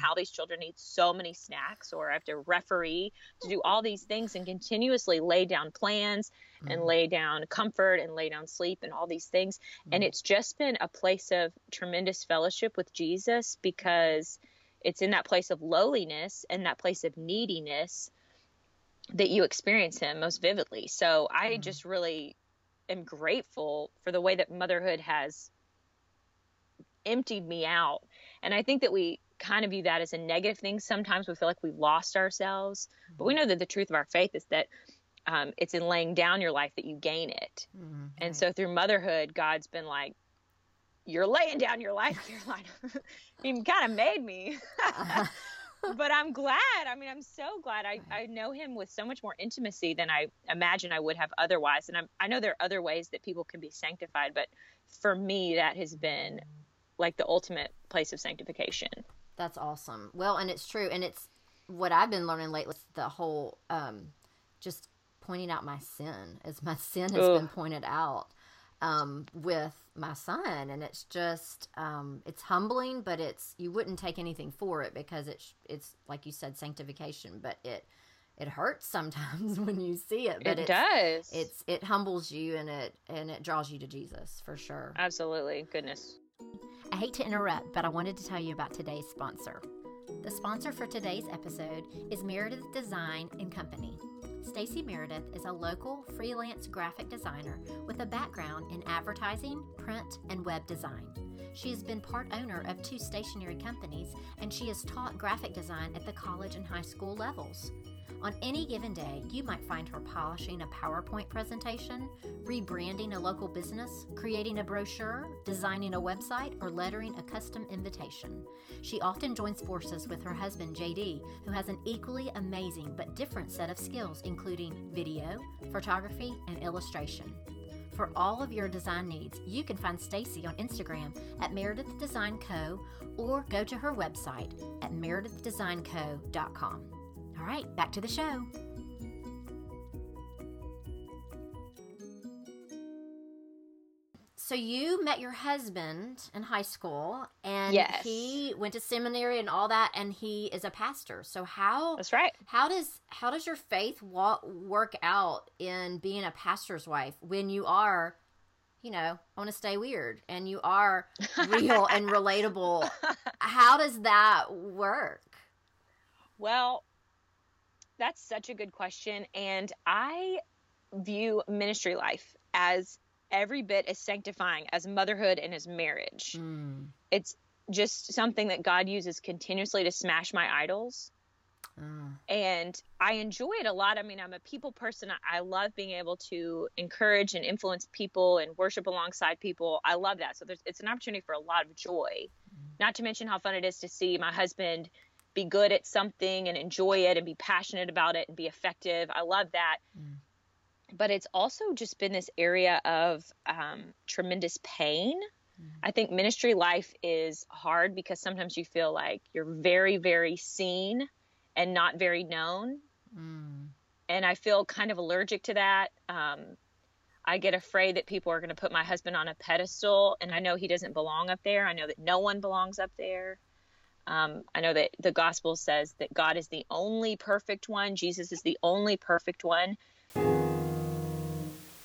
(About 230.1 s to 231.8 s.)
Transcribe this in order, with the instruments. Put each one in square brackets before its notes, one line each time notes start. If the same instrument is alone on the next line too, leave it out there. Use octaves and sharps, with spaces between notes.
[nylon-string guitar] F2 D#3 B3 G#4